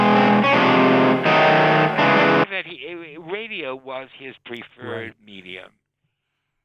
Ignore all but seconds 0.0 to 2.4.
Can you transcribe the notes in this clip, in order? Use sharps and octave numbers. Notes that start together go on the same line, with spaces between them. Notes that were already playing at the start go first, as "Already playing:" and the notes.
Already playing: B2 G#3
C4
C#4
C3 F3 G#3 D4
D#3 F#3 A3 D#4
C#3 E3 G#3 D4
D4